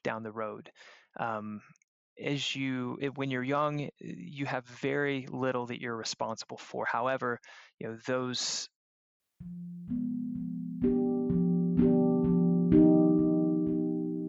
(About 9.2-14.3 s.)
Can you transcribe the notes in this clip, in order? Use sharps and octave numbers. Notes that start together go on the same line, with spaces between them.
F3
G#3 B3
F3
B3 D4 G4
F3
B3 D4 G4
F3
B3 D#4 G4
F3
B3 D#4 G4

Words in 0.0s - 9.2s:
down the road. Um, as you when you're young, you have very little that you're responsible for. However, you know those